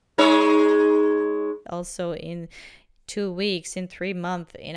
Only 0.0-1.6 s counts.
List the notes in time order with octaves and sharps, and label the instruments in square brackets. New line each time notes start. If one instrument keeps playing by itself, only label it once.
[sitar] G#3 D#4 C#5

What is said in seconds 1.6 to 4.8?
also in two weeks, in three months, in